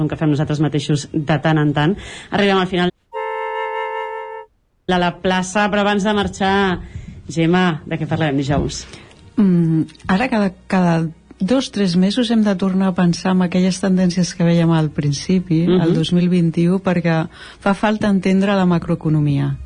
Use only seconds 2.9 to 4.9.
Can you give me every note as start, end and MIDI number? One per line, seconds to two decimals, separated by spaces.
3.12 4.40 69
3.12 4.40 72
3.12 4.40 82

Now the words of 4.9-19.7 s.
de la plaça, però abans de marxar, Gemma, de què parlarem dijous? Mm, ara cada, cada dos tres mesos hem de tornar a pensar en aquelles tendències que veiem al principi, Mhm. el 2021, perquè fa falta entendre la macroeconomia.